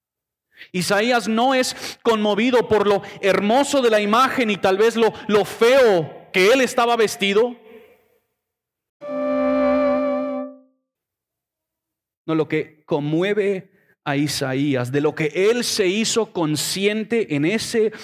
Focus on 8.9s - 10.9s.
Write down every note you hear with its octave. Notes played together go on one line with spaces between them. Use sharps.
C4 D5